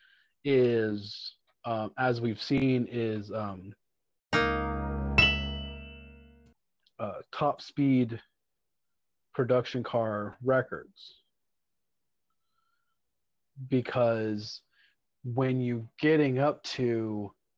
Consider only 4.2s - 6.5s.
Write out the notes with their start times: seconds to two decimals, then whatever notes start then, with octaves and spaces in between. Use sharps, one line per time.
4.33 C#2 A#3 D#4
5.18 E5 E7 F#7